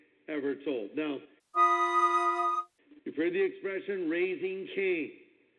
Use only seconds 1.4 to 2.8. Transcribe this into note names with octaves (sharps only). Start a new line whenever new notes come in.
F4 B5 D#6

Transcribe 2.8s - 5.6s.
you've heard the expression raising Cain.